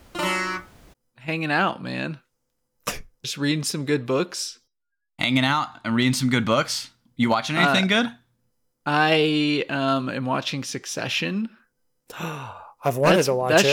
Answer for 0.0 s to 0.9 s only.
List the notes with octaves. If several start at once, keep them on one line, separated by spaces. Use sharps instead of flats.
F#3 D4 F4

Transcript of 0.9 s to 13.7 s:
hanging out, man. Just reading some good books. Hanging out and reading some good books. You watching anything Uh, good? I um am watching Succession. I've wanted That's- to watch that it.